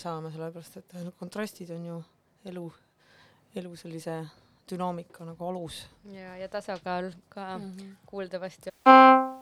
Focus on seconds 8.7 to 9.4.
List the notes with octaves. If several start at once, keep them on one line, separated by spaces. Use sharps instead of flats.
C4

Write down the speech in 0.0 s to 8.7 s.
saama, sellepärast et need kontrastid on ju elu, elu sellise dünaamika nagu alus ja, ja tasakaal ka mm. -hmm. kuuldavasti